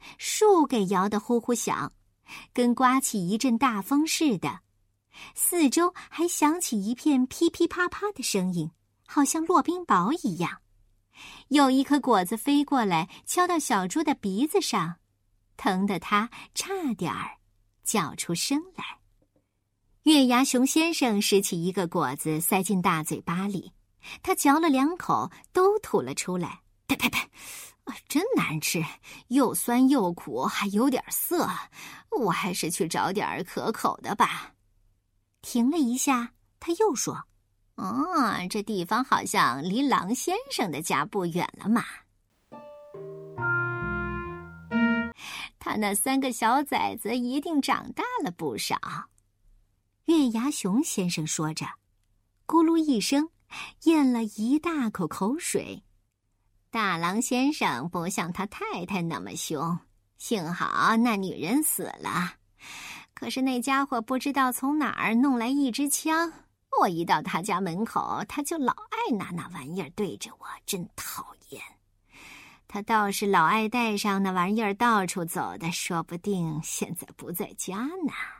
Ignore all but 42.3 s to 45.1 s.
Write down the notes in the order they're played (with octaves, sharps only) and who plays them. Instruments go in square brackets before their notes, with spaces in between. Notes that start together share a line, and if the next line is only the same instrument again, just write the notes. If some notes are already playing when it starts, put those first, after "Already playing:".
[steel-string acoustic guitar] D5 A5
[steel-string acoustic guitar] D#3 [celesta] G4
[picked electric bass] B2 [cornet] F4 [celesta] A#5 F6
[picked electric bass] B1 E3 G#3
E2
[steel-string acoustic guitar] A3 A#3 [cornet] A#4